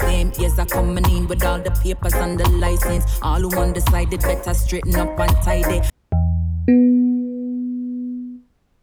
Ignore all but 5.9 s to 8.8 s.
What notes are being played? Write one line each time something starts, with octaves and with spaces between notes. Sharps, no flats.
E2
B3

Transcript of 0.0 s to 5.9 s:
Same yes, I coming in with all the papers and the license. All who undecided better straighten up and tidy.